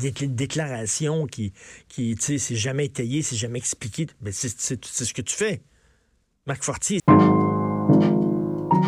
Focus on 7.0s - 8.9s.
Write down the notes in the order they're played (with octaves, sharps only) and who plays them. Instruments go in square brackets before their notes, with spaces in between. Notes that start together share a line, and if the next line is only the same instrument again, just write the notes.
[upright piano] G#1 G#2 F#3 C6
G#1 G#2 F3
D#3 F#3 A#5